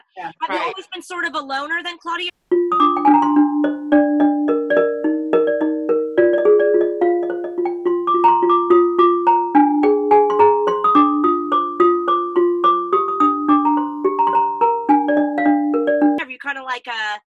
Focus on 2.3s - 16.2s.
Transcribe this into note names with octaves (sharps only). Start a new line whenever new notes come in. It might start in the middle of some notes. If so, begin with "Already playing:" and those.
F4
D#6
D4 D6
G5
D4 G#5
A#5
C6
D4
C5 D#5
D4 D5
D4 D#5
A#4 D#5
D5
A#4 D#5
D#4
A#4 D#5
D5
D#4 D#5
A#4
F4 D5
D5
D#5
G#4
D5
F4
D#5
F4 F5
D#5
C5
D#5
F4
G5
F4 C6
D6
F4
A#5
C6
F4
D6
F4 D#6
F4 D6
C5 A#5
D4 G#5
G#4 G5
G#4 G#5
C6
G#4 A#5
C5 C6
D#6
D4 D6
F4 D#6
C5 D6
F4 D#6
C5 D6
F4 C6
C5 D6
G4 D#6
D#6
D4 D#6
D4 D6
A#5
C5 C6
G4
A#5
C6
C5 A#5
A#4 A#5
D4 G#5
D5
D4 D#5
F5
D4 D#5
A#4
D5
D4